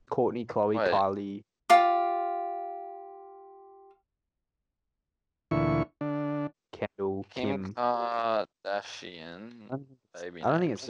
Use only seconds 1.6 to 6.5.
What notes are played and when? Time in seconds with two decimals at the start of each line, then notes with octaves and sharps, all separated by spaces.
1.70 F4 G4 F5 D6
5.51 D2 A#2 D3 E3 E4 C#6
6.01 D3 D4